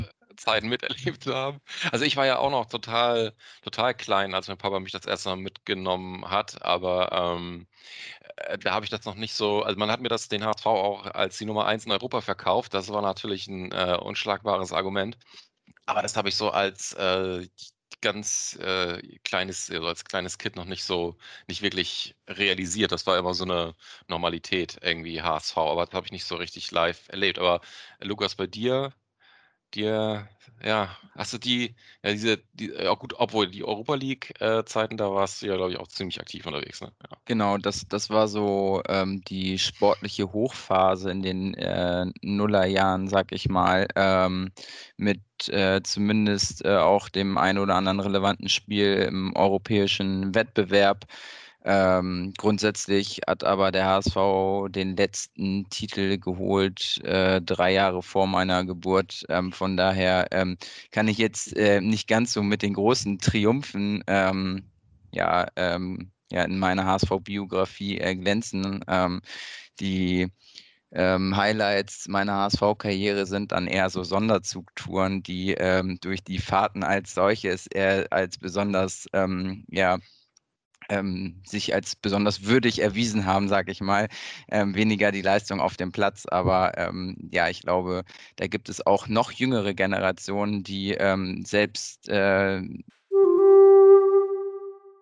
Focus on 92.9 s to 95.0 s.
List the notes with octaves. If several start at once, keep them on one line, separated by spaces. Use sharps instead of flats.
G4
F4
G4